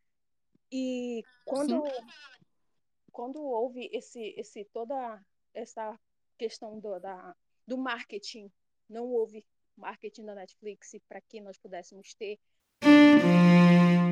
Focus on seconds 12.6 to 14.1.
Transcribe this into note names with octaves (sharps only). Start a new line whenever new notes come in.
D4
F3